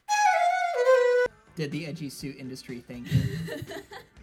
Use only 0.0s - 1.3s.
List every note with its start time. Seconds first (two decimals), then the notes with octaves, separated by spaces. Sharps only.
0.09 G#5
0.26 F#5
0.34 E5
0.38 F5
0.50 F#5
0.62 F5
0.74 B4
0.84 C5
0.95 B4